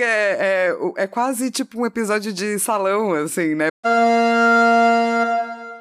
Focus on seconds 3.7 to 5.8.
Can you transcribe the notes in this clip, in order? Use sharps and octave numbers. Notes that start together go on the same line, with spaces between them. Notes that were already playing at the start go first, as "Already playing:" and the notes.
A#3 F5